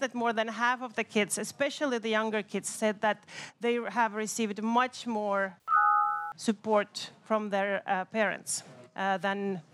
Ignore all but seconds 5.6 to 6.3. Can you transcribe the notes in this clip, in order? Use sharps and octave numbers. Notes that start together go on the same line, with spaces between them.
G#5 D#6 E6 F#6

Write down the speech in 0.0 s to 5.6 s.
that more than half of the kids, especially the younger kids, said that they have received much more